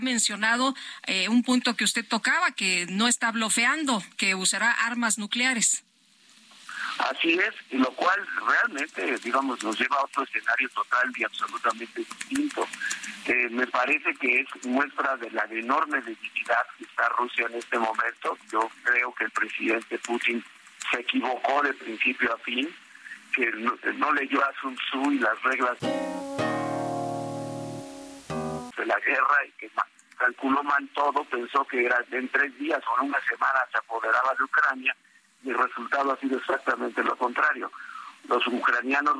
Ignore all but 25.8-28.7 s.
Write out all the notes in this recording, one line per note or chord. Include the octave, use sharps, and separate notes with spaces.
F#3 C4 C#4 D#4
A#2 D#3 D#4 F4 F#4
D#2 B3